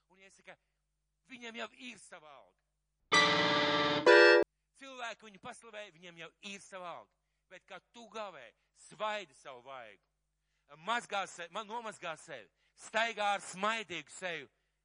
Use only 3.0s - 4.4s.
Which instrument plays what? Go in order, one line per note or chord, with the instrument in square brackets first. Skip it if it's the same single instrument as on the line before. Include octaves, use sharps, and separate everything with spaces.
[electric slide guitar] D4 D#4 A4 [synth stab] D6 B6
[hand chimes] F4 G#4 D5 [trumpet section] G4 A#4 A5 [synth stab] B4